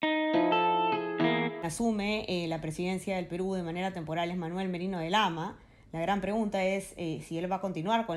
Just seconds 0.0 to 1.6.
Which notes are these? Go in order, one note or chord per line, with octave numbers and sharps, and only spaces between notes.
D#4
F3 E4
A4
G#4
E2 A#3 E4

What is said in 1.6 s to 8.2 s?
asume eh, la presidencia del Perú de manera temporal es Manuel Merino de Lama. La gran pregunta es eh, si él va a continuar con